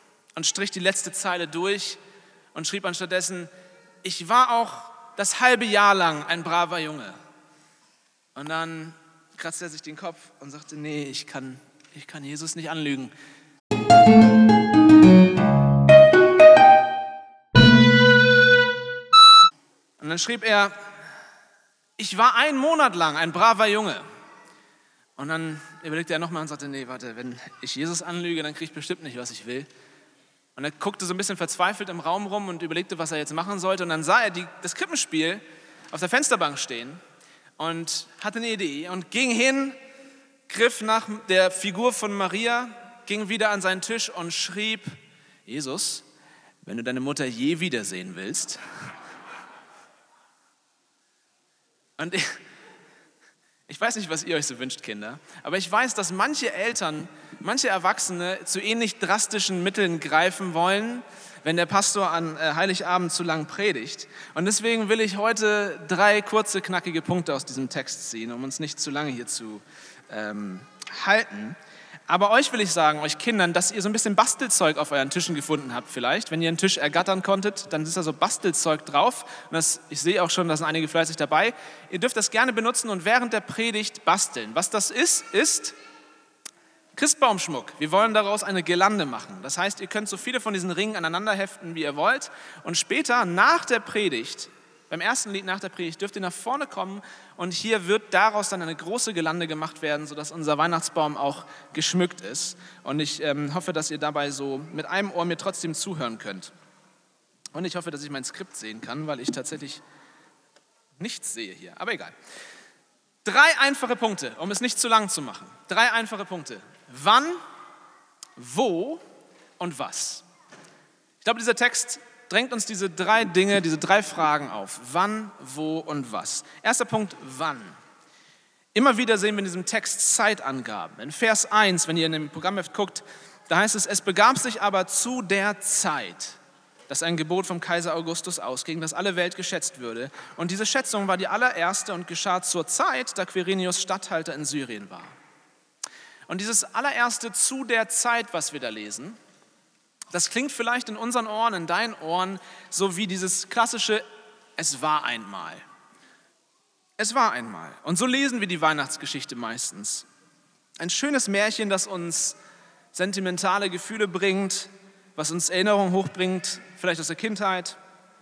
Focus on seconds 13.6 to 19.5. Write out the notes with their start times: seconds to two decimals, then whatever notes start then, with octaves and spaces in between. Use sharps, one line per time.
13.71 G#4
13.90 F5
14.06 A3
14.21 C5
14.49 G#4
14.73 D#4
14.89 D#4
15.02 F#3
15.37 C#2
15.89 D#5
16.13 F#4
16.40 D#5
16.57 G5
17.56 C3 A3 A#3 B4
19.13 E6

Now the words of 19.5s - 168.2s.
Und dann schrieb er, ich war einen Monat lang ein braver Junge. Und dann überlegte er nochmal und sagte, nee, warte, wenn ich Jesus anlüge, dann kriege ich bestimmt nicht, was ich will. Und er guckte so ein bisschen verzweifelt im Raum rum und überlegte, was er jetzt machen sollte. Und dann sah er die, das Krippenspiel auf der Fensterbank stehen und hatte eine Idee und ging hin, griff nach der Figur von Maria, ging wieder an seinen Tisch und schrieb, Jesus, wenn du deine Mutter je wiedersehen willst. Und ich, weiß nicht, was ihr euch so wünscht, Kinder, aber ich weiß, dass manche Eltern, manche Erwachsene zu ähnlich drastischen Mitteln greifen wollen, wenn der Pastor an äh, Heiligabend zu lang predigt. Und deswegen will ich heute drei kurze, knackige Punkte aus diesem Text ziehen, um uns nicht zu lange hier zu ähm, halten. Aber euch will ich sagen, euch Kindern, dass ihr so ein bisschen Bastelzeug auf euren Tischen gefunden habt vielleicht. Wenn ihr einen Tisch ergattern konntet, dann ist da so Bastelzeug drauf. Und das, ich sehe auch schon, da sind einige fleißig dabei. Ihr dürft das gerne benutzen und während der Predigt basteln. Was das ist, ist Christbaumschmuck. Wir wollen daraus eine Girlande machen. Das heißt, ihr könnt so viele von diesen Ringen aneinander heften, wie ihr wollt. Und später, nach der Predigt, beim ersten Lied nach der Predigt dürft ihr nach vorne kommen und hier wird daraus dann eine große Gelande gemacht werden, sodass unser Weihnachtsbaum auch geschmückt ist. Und ich ähm, hoffe, dass ihr dabei so mit einem Ohr mir trotzdem zuhören könnt. Und ich hoffe, dass ich mein Skript sehen kann, weil ich tatsächlich nichts sehe hier. Aber egal. Drei einfache Punkte, um es nicht zu lang zu machen. Drei einfache Punkte. Wann, wo und was. Ich glaube, dieser Text drängt uns diese drei Dinge, diese drei Fragen auf. Wann, wo und was. Erster Punkt, wann. Immer wieder sehen wir in diesem Text Zeitangaben. In Vers 1, wenn ihr in dem Programmheft guckt, da heißt es, es begab sich aber zu der Zeit, dass ein Gebot vom Kaiser Augustus ausging, dass alle Welt geschätzt würde. Und diese Schätzung war die allererste und geschah zur Zeit, da Quirinius Statthalter in Syrien war. Und dieses allererste zu der Zeit, was wir da lesen, das klingt vielleicht in unseren Ohren, in deinen Ohren, so wie dieses klassische Es war einmal. Es war einmal. Und so lesen wir die Weihnachtsgeschichte meistens. Ein schönes Märchen, das uns sentimentale Gefühle bringt, was uns Erinnerungen hochbringt, vielleicht aus der Kindheit.